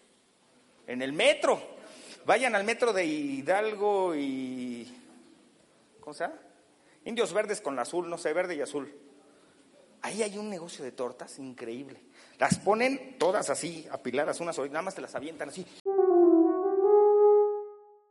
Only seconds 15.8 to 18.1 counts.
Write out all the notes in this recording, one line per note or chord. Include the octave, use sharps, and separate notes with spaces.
G4
F#4
F4
E4
F#4
G4
G#4
G#4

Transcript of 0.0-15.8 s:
En el metro. Vayan al metro de Hidalgo y... ¿Cómo se llama? Indios verdes con azul, no sé, verde y azul. Ahí hay un negocio de tortas increíble. Las ponen todas así, apiladas unas nada más te las avientan así.